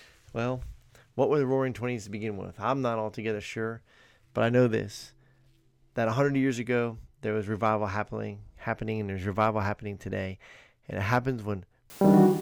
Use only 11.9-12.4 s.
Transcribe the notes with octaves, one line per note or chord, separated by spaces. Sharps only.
D#3 E3 G3 D4 F#4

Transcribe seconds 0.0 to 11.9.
Well, what were the roaring 20s to begin with? I'm not altogether sure, but I know this that 100 years ago, there was revival happening, happening, and there's revival happening today. And it happens when